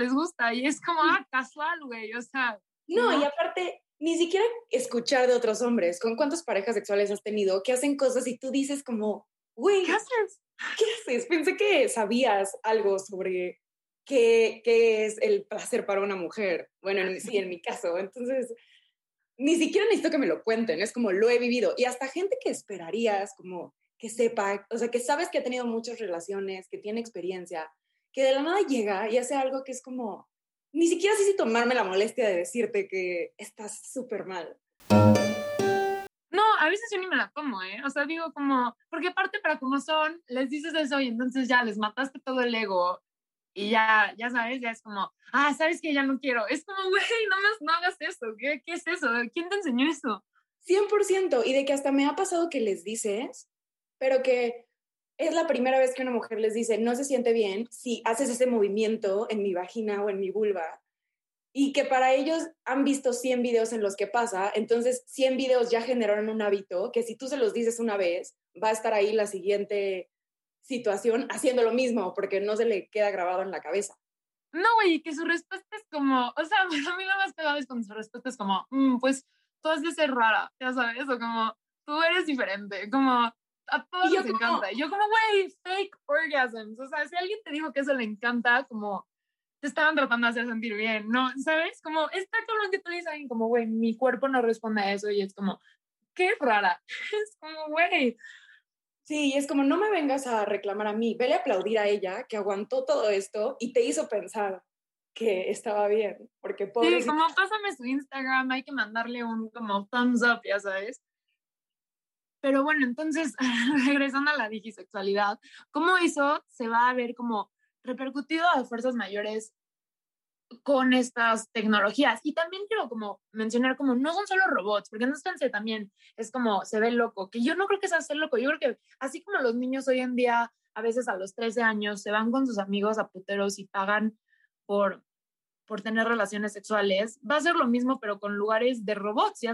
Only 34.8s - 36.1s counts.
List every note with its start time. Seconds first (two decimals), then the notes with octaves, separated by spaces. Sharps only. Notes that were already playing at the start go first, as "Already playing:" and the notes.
34.90 G#2
35.15 D5
35.59 G4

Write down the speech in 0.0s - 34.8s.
les gusta y es como, ah, casual, güey, o sea. No, y aparte, ni siquiera escuchar de otros hombres, ¿con cuántas parejas sexuales has tenido que hacen cosas y tú dices como, güey, ¿qué haces? ¿Qué haces? Pensé que sabías algo sobre qué, qué es el placer para una mujer. Bueno, sí, en mi caso. Entonces, ni siquiera necesito que me lo cuenten, es como lo he vivido. Y hasta gente que esperarías como que sepa, o sea, que sabes que ha tenido muchas relaciones, que tiene experiencia, que de la nada llega y hace algo que es como, ni siquiera sé si tomarme la molestia de decirte que estás súper mal.